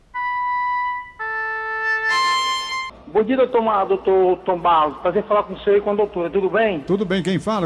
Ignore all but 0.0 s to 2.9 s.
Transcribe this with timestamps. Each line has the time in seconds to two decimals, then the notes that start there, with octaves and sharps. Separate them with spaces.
0.15 B5
1.20 A4
2.11 C6